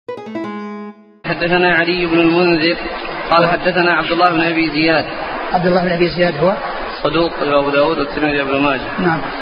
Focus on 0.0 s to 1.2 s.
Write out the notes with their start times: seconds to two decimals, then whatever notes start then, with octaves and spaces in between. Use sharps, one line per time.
0.08 B4
0.17 G#4
0.26 A3
0.35 E4
0.44 G#3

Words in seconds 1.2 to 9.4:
حدثنا علي بن المنذر قال حدثنا عبد الله بن أبي زياد. عبد الله بن أبي زياد هو. صدوق أبو داود والترمذي بن ماجه. نعم.